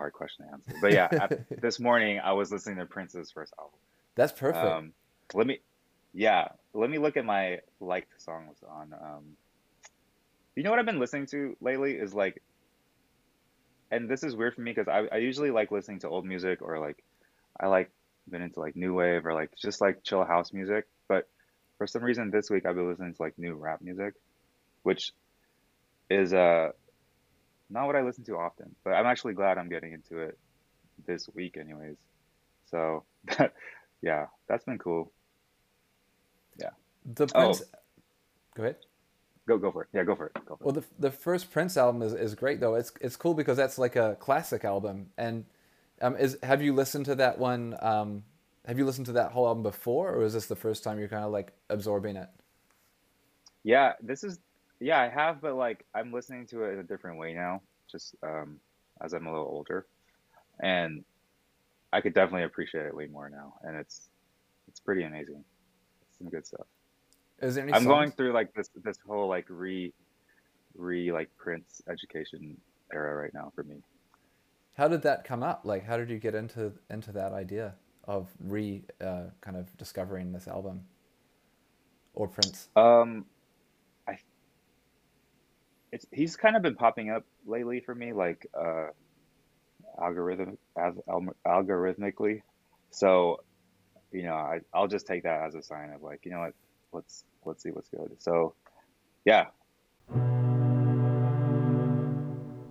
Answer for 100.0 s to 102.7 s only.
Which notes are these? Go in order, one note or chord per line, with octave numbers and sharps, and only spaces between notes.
B2 D3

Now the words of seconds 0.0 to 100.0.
hard question to answer. But yeah, at, this morning I was listening to Prince's first album. That's perfect. Um, let me, yeah, let me look at my liked songs on. Um, you know what I've been listening to lately is like, and this is weird for me because I, I usually like listening to old music or like, I like been into like new wave or like just like chill house music. But for some reason this week I've been listening to like new rap music, which is uh not what I listen to often. But I'm actually glad I'm getting into it this week, anyways. So yeah, that's been cool. Yeah. The Oh. Prince. Go ahead. Go go for it. Yeah, go for it. Go for it. Well, the the first Prince album is, is great though. It's it's cool because that's like a classic album. And um, is have you listened to that one? Um, have you listened to that whole album before, or is this the first time you're kind of like absorbing it? Yeah, this is yeah, I have, but like I'm listening to it in a different way now, just um as I'm a little older. And I could definitely appreciate it way more now. And it's it's pretty amazing. It's some good stuff. Is there any? I'm songs? going through like this this whole like re re like Prince education era right now for me. How did that come up? Like, how did you get into into that idea of re uh, kind of discovering this album or Prince? Um, it's he's kind of been popping up lately for me, like uh, algorithm as al- algorithmically. So, you know, I I'll just take that as a sign of like, you know what, let's let's see what's good. So, yeah,